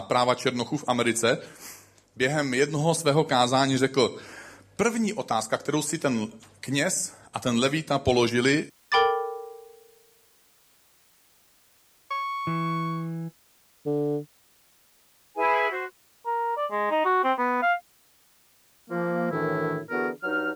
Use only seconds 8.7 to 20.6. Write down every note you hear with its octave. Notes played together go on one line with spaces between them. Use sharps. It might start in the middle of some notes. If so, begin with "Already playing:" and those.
A4 A#4 G5 B5 D6 A6
C#6
E3
D3
E4 G#4 B4 G#5
F#4 C5
A#4
D5
G#3
D#4
F#4
C4
B3
F5
F3 A#3
F#2 A2 D#3 E3 D4 E4
D3 E3 B3 F#4 G#4 A#4
G2 F#3 D#4 F6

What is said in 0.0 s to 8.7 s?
práva Černochů v Americe, během jednoho svého kázání řekl, první otázka, kterou si ten kněz a ten levíta položili,